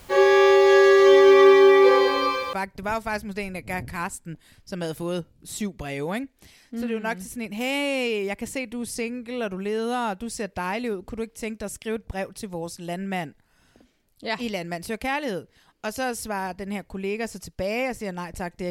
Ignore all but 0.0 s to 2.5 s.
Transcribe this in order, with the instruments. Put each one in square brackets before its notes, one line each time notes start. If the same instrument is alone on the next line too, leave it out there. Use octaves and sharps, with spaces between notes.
[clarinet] G4 [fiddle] C#5 [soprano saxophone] G#5
[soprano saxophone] C#4
[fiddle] C5
[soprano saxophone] D6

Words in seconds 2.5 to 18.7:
det var jo faktisk måske en af Karsten, som havde fået syv breve, ikke? Så det er jo nok Mm. til sådan en, hey, jeg kan se, du er single, og du leder, og du ser dejlig ud. Kunne du ikke tænke dig at skrive et brev til vores landmand? Ja. I Landmand Søger Kærlighed. Og så svarer den her kollega så tilbage og siger, nej tak, det er jeg